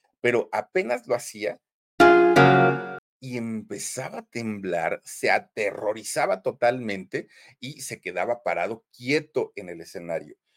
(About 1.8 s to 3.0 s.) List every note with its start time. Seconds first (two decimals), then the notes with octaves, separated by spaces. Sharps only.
2.00 F#2 F4 G#4
2.36 C#3 F3 F#3 A#3